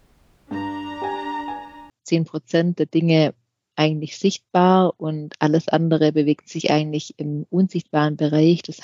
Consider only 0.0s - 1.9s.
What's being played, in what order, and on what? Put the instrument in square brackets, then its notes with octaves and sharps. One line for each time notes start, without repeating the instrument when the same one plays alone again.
[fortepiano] G2 [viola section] D4 A#5
[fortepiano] G4 G#5
G#5